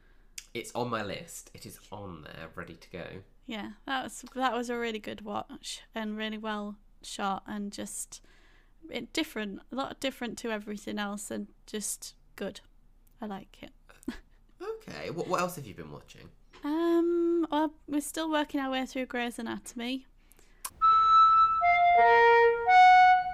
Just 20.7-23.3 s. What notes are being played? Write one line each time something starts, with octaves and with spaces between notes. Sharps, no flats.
E6
F5
A#4
F#5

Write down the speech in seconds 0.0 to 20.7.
It's on my list. It is on there, ready to go. Yeah, that was that was a really good watch and really well shot and just it different, a lot different to everything else and just good. I like it. Okay. What what else have you been watching? Um, well, we're still working our way through Grey's Anatomy,